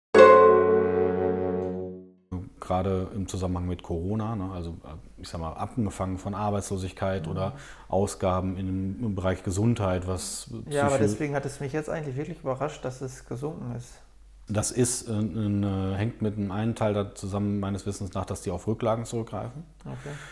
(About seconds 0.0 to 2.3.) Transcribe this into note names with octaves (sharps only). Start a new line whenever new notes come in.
F#2 A3 F#4 C5 C#5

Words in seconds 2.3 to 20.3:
gerade im Zusammenhang mit Corona. Ne? Also ich sag mal, angefangen von Arbeitslosigkeit mhm. oder Ausgaben im Bereich Gesundheit, was Ja, aber deswegen hat es mich jetzt eigentlich wirklich überrascht, dass es gesunken ist. Das ist, äh, äh, hängt mit einem einen Teil da zusammen, meines Wissens nach, dass die auf Rücklagen zurückgreifen. Okay.